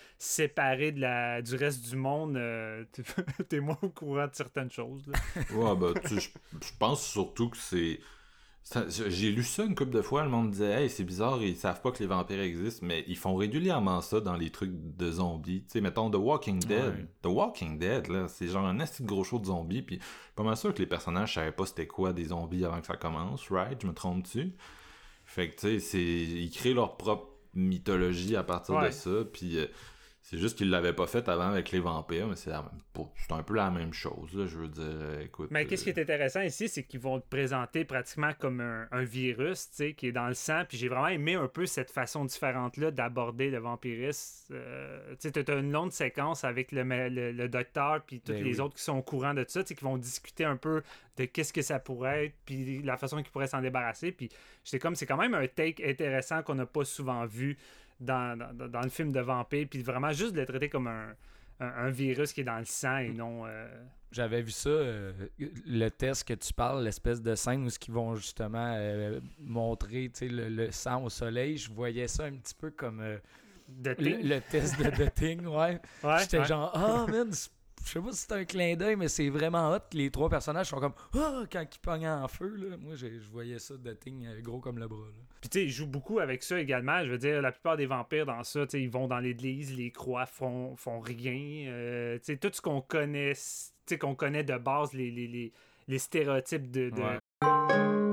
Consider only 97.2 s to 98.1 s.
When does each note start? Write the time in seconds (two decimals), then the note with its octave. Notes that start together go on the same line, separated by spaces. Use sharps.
97.42 D3 A#4 G5 C6 E6
97.69 G#3 C#5